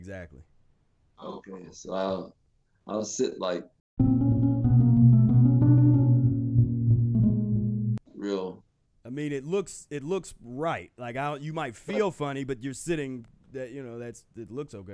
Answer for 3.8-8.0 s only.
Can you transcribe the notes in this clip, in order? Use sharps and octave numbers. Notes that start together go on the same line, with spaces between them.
A#2 C4
C#4
A#2
C#4
B2 B3
A#3
B2
A3
B2 B3
C#4
B2 D4
D4
A#2 C#4
A#2
A#2
A#2
A3
A#2 G#3
A#2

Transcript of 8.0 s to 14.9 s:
real. I mean, it looks. It looks right. Like I. You might feel funny, but you're sitting that you know that's it looks okay.